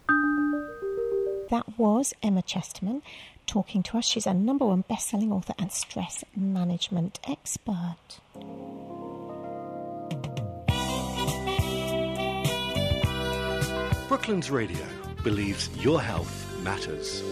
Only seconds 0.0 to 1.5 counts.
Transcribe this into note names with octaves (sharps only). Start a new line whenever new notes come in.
D4 D#6 G6
D4
D4
D5
A#4
G4
A#4
G4
D5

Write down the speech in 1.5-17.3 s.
That was Emma Chesterman talking to us. She's a number one best-selling author and stress management expert. Brooklands Radio believes your health matters.